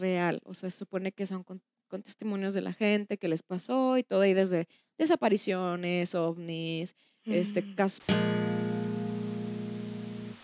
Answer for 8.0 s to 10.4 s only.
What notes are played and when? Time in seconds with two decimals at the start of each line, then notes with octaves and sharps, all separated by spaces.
8.09 A#2 F3 G#3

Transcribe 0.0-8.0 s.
real. O sea, se supone que son con, con testimonios de la gente que les pasó y todo ahí desde desapariciones, ovnis, este, casos